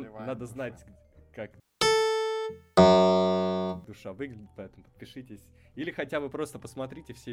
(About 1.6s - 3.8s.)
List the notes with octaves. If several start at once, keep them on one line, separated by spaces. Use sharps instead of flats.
A4
F#2